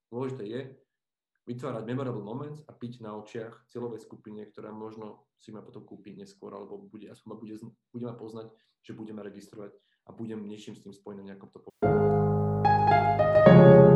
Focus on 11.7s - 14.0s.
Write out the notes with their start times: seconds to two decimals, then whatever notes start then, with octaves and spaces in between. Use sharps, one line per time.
11.82 G#1 G#2 G#3 F5
12.65 G#5
12.87 G#5
12.91 F5
13.19 D#5
13.35 D#5
13.46 F1 F2 C#3 F3 G#3 C#5